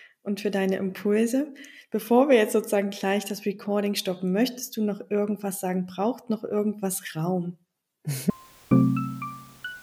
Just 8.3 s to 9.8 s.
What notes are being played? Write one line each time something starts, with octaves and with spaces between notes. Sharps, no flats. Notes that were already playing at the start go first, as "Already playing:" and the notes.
Already playing: C6
C3 F#3 A3 C4 D6
E6
D6
F#6